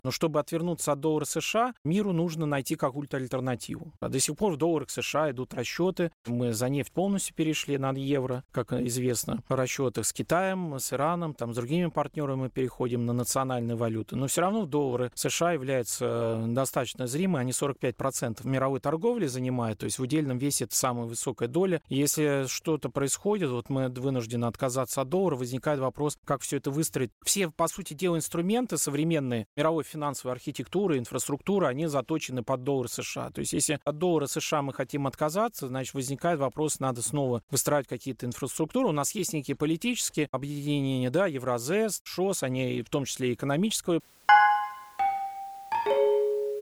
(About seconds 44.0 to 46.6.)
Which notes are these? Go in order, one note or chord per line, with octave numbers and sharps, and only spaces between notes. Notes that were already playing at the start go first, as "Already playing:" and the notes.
G#5 C6 F#6
G5
A5 A#5
G#4 C#5